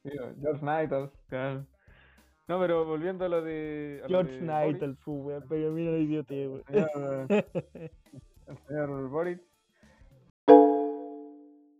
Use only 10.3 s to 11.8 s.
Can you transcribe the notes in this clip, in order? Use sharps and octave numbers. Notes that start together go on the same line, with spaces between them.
D4 A4 B4 F5 G#5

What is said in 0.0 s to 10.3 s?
George Nightles, claro. No, pero volviendo a lo de. George Knight, el fútbol, pero mira el idiota, El señor Boris.